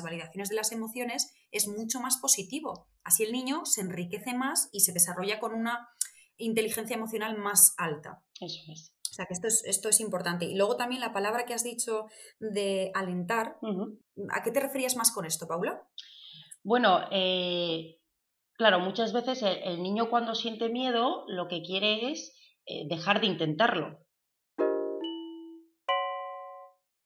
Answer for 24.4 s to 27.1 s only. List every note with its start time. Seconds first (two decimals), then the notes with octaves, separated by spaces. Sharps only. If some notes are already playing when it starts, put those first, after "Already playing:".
24.58 D4 F4 G4 A#4 C5 D#5
25.01 E4 F#7
25.88 C#5 F#5 C6 B6 D7 F#7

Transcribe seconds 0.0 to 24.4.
validaciones de las emociones es mucho más positivo. Así el niño se enriquece más y se desarrolla con una inteligencia emocional más alta. Eso es. O sea que esto es, esto es importante. Y luego también la palabra que has dicho de alentar, ¿a qué te referías más con esto, Paula? Bueno, eh, Claro, muchas veces el, niño cuando siente miedo lo que quiere es eh, dejar de intentarlo.